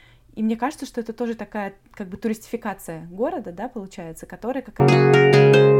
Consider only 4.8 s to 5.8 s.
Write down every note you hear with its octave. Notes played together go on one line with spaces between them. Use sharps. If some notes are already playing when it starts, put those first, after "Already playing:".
Already playing: C#3 F#3 A#3
F#4 G#4
A#4
C#3 G#3 G#4
C5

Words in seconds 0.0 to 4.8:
И мне кажется, что это тоже такая как бы туристификация города, да, получается, которая как